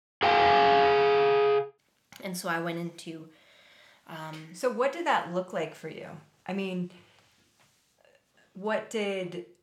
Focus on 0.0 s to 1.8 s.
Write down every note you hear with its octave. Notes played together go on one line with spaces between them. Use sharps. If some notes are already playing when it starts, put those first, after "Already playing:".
G#4 F5 G5 G#5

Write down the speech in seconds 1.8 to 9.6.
And so I went into. Um, so what did that look like for you? I mean, what did